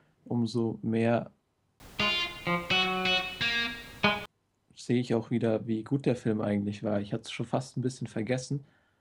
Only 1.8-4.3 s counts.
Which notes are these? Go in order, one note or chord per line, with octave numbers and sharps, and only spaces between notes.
G#3 F4
F3
F#3 F#4
F#4
A#3
G#3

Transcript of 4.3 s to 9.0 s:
sehe ich auch wieder, wie gut der Film eigentlich war. Ich hatte es schon fast ein bisschen vergessen,